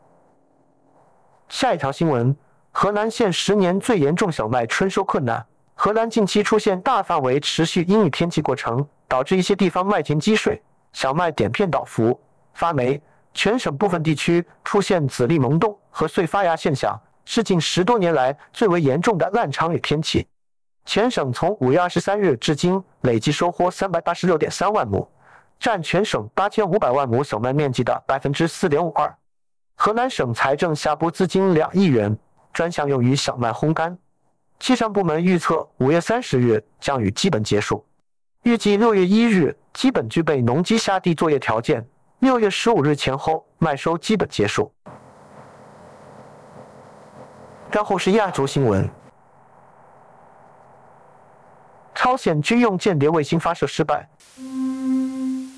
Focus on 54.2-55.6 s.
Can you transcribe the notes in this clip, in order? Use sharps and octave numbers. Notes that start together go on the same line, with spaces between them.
C4